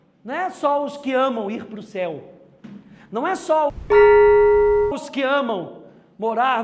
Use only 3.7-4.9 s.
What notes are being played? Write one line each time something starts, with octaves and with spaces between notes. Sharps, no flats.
G#4 A#5 F6 B6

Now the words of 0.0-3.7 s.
não é só os que amam ir para o céu, não é só